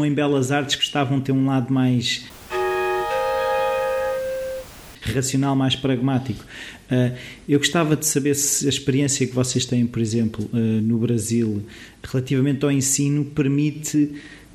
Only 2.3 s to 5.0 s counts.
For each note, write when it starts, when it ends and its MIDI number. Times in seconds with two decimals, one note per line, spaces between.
2.51 3.02 66
2.51 4.14 70
2.51 4.14 75
2.51 4.14 80
3.10 4.59 72